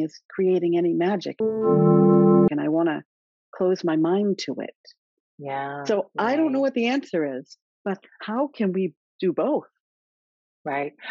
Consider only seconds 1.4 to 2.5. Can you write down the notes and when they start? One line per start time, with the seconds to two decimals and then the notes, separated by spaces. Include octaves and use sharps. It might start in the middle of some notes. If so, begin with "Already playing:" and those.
Already playing: A3
1.63 D#3 G3 C4 F4 A4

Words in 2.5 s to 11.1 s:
and I want to close my mind to it. Yeah. So right. I don't know what the answer is, but how can we do both? Right